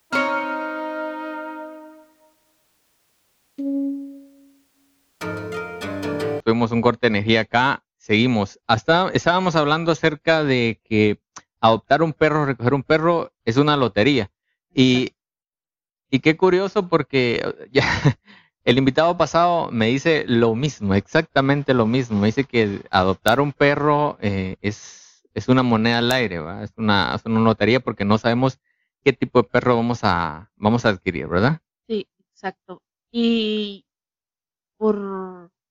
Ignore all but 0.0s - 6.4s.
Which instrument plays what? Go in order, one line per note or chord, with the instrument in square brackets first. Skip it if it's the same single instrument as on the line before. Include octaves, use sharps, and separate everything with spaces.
[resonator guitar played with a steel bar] C4 C#5 [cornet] D#4 [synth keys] D#5 A#5 F6
[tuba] C#4
[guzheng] F2 G#2 A3 A4 A#4
A3
A#4 D#5 F5
G2 G#3 D4 G#5 A5
B2 E3 A3 A#3 D4 G#5
A2 D3 G4 A4 F#5 G5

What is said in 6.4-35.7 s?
tuvimos un corte de energía acá. Seguimos. Hasta estábamos hablando acerca de que adoptar un perro, recoger un perro es una lotería. Y, qué curioso porque ya, el invitado pasado me dice lo mismo, exactamente lo mismo. Me dice que adoptar un perro eh, es, es una moneda al aire, Es, una, es una lotería porque no sabemos qué tipo de perro vamos a, vamos a adquirir, ¿verdad? Sí, exacto. Y por